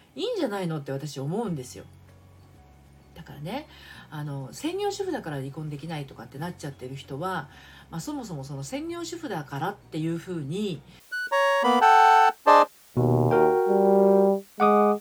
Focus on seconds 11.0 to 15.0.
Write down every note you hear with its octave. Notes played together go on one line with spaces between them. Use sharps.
F#6
C#5 A#5
A#3 B3 B5
A4 F#5 G5 A5
D4 G#4 C5 D5 D#5 A5
D#2 B2
F#4 A#4 G5
G3
G#3 F#5 D6 D#6